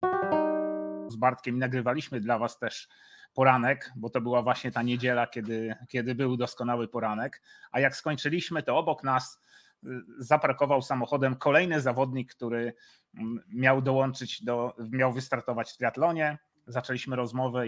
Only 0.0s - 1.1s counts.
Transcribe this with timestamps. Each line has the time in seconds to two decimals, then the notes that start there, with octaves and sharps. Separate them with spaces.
0.03 F#4
0.13 G4
0.22 G3
0.32 D#4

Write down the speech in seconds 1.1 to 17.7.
z Bartkiem i nagrywaliśmy dla Was też poranek, bo to była właśnie ta niedziela, kiedy, kiedy był doskonały poranek. A jak skończyliśmy, to obok nas zaparkował samochodem kolejny zawodnik, który mm, miał dołączyć do, miał wystartować w triatlonie. Zaczęliśmy rozmowę